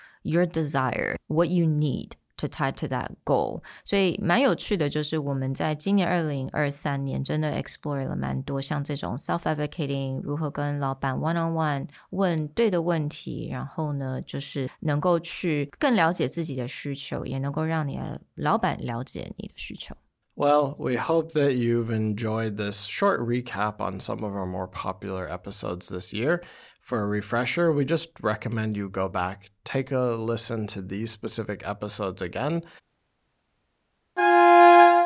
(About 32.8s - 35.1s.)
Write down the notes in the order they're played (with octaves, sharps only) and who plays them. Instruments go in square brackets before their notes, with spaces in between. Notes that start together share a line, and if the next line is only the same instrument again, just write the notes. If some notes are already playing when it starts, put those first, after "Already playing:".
[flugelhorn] F4 [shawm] G#5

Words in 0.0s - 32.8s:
your desire, what you need to tie to that goal，所以蛮有趣的，就是我们在今年二零二三年真的 explore 了蛮多像这种 self advocating，如何跟老板 one on one 问对的问题，然后呢，就是能够去更了解自己的需求，也能够让你的老板了解你的需求。Well, we hope that you've enjoyed this short recap on some of our more popular episodes this year. For a refresher, we just recommend you go back, take a listen to these specific episodes again.